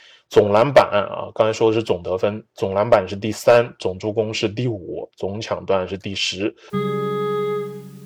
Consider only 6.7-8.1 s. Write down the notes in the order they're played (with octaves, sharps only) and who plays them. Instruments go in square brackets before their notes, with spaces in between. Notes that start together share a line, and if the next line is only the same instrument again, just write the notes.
[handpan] C#3 F#3 G3 [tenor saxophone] G#4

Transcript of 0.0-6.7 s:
总篮板啊，刚才说的是总得分，总篮板是第三，总助攻是第五，总抢断是第十，